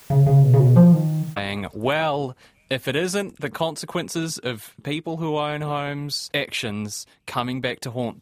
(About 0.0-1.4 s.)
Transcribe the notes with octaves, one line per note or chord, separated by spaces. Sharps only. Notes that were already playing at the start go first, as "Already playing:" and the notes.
C#3
C#3
B2
C#3
B2
F3
D#3